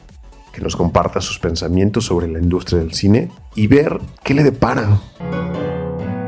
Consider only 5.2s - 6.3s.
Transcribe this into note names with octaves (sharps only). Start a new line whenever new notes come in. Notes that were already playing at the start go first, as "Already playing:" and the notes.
Already playing: E2 C#3 F3
B4 C#5
E2 C#3 F3 C5 D5
A2 F#3 B3